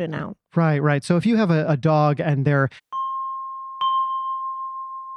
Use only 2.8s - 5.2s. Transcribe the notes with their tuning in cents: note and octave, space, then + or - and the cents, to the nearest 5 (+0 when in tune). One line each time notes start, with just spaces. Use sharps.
C6 +30
C6 +20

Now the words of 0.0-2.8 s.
and out. Right, right. So if you have a, a dog and they're